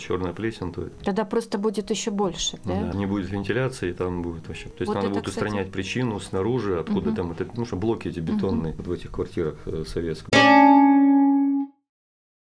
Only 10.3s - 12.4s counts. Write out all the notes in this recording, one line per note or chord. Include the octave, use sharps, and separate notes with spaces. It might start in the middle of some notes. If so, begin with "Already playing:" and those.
C#4 D4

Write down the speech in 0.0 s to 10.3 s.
черная плесень, то тогда просто будет еще больше, да? да не будет вентиляции, там будет вообще. То есть вот надо будет кстати... устранять причину снаружи, откуда угу. там это, ну что блоки эти бетонные угу. вот в этих квартирах э, советских